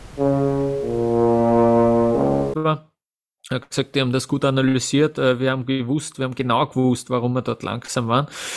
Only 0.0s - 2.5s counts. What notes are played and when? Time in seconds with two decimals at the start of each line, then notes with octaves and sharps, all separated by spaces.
0.18 C#3
0.82 A#2
2.15 C#2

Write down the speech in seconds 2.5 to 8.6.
war. Er hat gesagt, die haben das gut analysiert. Äh, wir haben gewusst, wir haben genau gewusst, warum wir dort langsam waren.